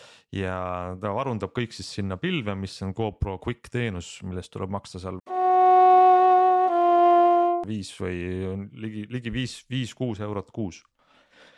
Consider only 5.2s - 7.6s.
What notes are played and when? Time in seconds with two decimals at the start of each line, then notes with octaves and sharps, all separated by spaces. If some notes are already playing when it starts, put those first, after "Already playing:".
5.32 F#4
6.71 F4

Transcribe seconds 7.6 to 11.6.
viis või ligi, ligi viis, viis-kuus eurot kuus